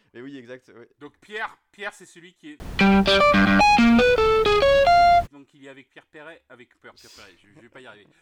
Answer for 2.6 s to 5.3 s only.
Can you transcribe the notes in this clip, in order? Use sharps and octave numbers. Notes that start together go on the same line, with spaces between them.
G3
G3
D5
G2
G2
G#5
A#3
B4
A4
G#4
C#5
F5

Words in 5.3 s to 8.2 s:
Donc, il est avec Pierre Perret. Avec Pierre, Pierre Perret, je, ne vais pas y arriver.